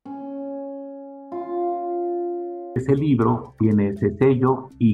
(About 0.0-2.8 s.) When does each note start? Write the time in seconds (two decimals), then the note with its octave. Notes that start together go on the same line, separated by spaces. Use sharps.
0.05 C#4
1.32 F4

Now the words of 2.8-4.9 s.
ese libro tiene ese sello y